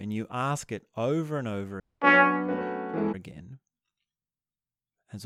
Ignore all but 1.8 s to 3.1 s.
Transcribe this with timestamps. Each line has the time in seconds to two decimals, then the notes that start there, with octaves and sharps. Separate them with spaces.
2.03 F#3 B3 C#4 D4 F#4
2.48 A3 C#4 F#4 B4
2.94 E3 G#3 B3 E4 A4